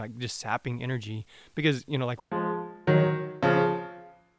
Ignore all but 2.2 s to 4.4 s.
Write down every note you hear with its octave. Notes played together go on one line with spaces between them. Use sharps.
F3 G#3
D#3 F#3
C#3 F3